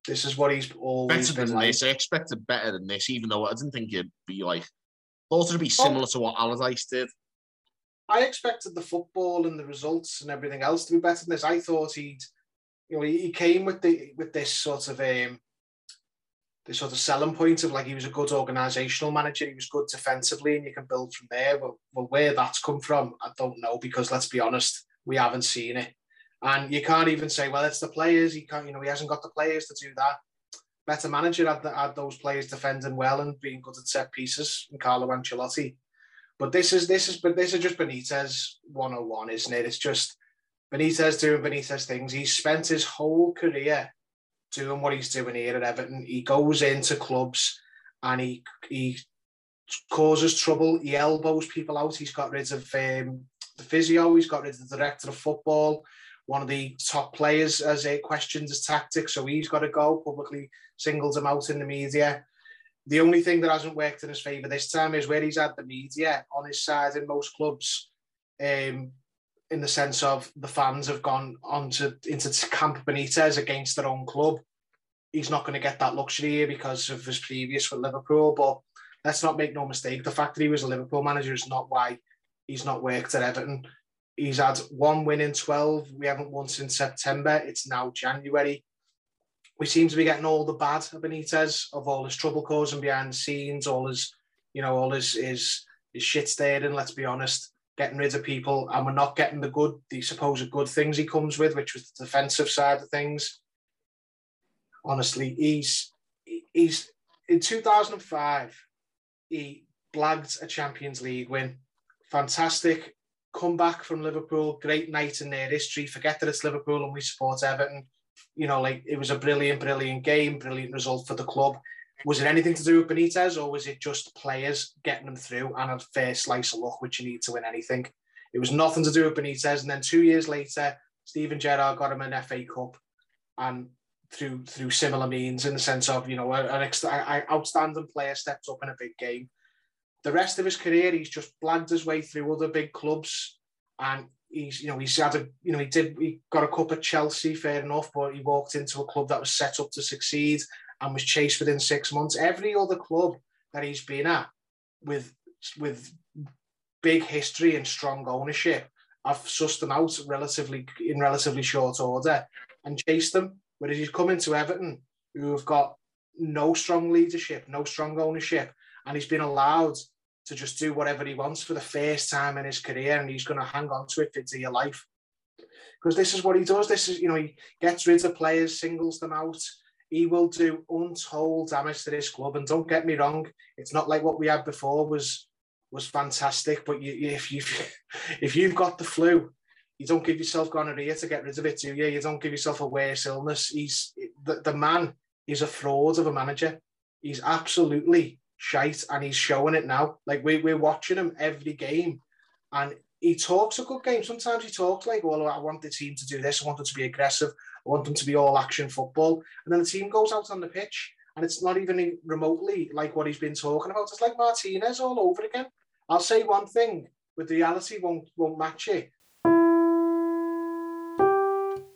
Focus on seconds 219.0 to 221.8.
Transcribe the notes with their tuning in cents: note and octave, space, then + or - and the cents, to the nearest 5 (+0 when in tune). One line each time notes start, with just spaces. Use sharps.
E4 +25
G4 -5